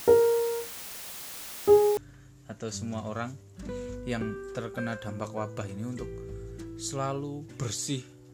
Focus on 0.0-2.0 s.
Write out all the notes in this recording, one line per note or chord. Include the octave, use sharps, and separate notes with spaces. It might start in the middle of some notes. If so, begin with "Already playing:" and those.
A#4
G#4